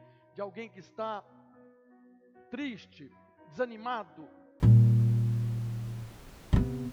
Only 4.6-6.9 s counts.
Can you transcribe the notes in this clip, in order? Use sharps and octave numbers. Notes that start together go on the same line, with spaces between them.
A#2 G3
C3 B3